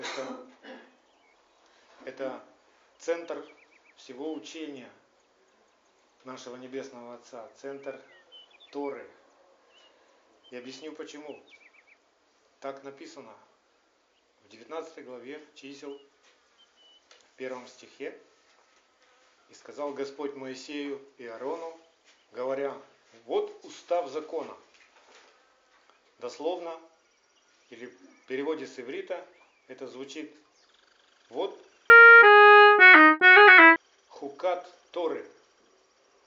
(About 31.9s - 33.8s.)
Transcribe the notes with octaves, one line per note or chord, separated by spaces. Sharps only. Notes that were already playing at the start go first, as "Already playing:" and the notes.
Already playing: A#4
G#4
F#4
D#4
F#4
G#4
F#4
E4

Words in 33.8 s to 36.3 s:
хукат Торы.